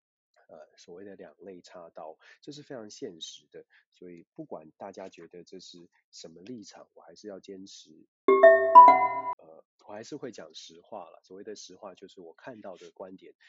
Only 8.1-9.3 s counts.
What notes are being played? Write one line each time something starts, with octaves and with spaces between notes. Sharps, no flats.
G4
E5
B5
F#5